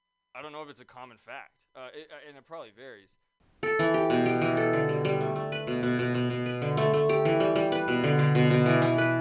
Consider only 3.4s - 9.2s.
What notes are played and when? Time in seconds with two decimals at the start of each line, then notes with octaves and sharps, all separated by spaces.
3.63 A4
3.79 E3
3.94 G4
4.10 B2
4.26 G4
4.42 E3
4.57 A4
4.73 D3
4.89 G3
5.05 G3
5.21 A3
5.36 A3
5.52 B4
5.67 B2
5.83 B2
5.99 B2
6.14 B2
6.30 B2
6.46 B4
6.62 D3
6.77 A3
6.94 A3
7.09 G4
7.25 E3
7.40 G3
7.56 G3
7.72 B4
7.88 B2
8.04 D3
8.19 D3
8.35 B2
8.50 B2
8.66 E3
8.82 E3
8.98 B4